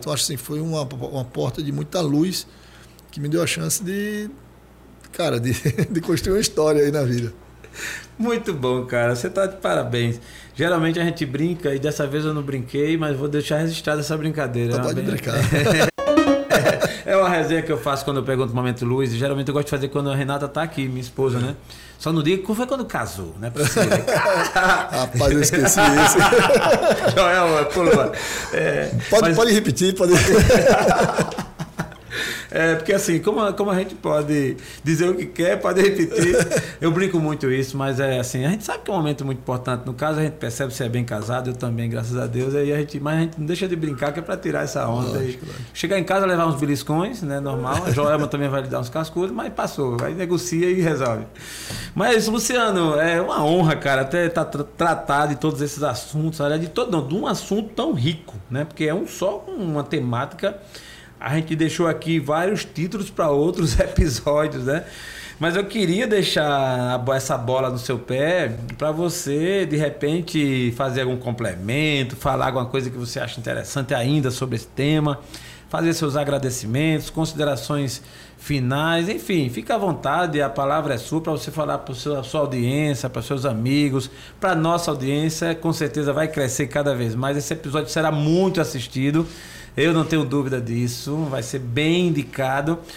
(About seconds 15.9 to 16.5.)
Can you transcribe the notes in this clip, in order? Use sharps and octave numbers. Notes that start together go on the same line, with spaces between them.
C#5
D4 D5
D#4 D#5
C#4 C#5